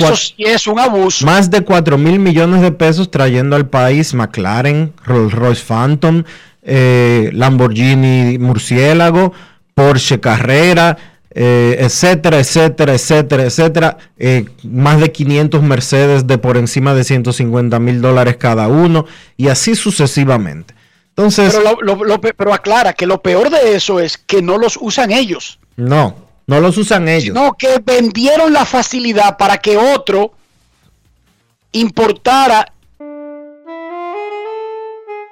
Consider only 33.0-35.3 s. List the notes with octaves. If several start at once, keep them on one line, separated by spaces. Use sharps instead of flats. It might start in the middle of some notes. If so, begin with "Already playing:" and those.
Already playing: D4
E4
F4
G#4
G#4
A4
G#4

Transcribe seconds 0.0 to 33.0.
Eso sí es un abuso. más de 4 mil millones de pesos trayendo al país McLaren, Rolls Royce Phantom, eh, Lamborghini Murciélago, Porsche Carrera, eh, etcétera, etcétera, etcétera, etcétera. eh, más de 500 Mercedes de por encima de 150 mil dólares cada uno y así sucesivamente. Entonces, Pero, lo- lo- lo pe- pero aclara que lo peor de eso es que no los usan ellos, no, no los usan ellos. sino que vendieron la facilidad para que otro importara